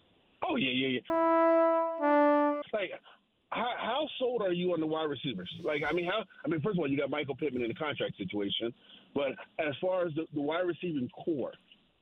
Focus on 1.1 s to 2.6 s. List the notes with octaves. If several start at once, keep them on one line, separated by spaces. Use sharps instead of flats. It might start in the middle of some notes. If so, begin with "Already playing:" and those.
Already playing: E4
D4